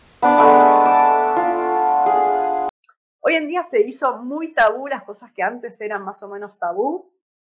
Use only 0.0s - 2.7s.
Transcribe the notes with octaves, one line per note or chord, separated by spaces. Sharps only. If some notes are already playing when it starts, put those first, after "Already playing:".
B3 D4 D5
G#3 A3 B3
A5 D6
F4
G#4